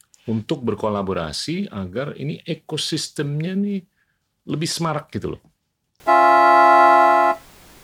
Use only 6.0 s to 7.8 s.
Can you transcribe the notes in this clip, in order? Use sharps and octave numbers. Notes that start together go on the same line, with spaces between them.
C#4 F4 E5